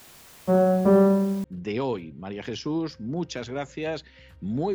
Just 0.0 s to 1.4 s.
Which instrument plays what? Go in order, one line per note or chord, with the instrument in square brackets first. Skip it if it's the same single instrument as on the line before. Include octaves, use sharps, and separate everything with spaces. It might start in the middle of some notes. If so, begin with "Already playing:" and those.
[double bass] F#3
G3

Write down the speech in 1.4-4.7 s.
de hoy. María Jesús, muchas gracias, muy